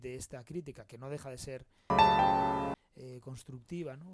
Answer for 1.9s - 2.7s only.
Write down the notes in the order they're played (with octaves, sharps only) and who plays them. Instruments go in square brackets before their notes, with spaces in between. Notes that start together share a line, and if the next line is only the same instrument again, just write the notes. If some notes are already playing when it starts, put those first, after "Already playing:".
Already playing: [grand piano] C#2 C#3 F#3 A3 B5 D6
A5
G5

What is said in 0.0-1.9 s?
esta crítica, que no deja de ser